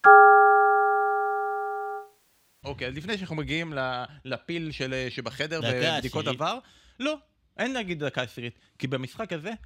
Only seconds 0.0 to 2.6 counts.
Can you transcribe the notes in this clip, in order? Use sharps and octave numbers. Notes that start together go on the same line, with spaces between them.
G#4 G5 D6 F6 G#6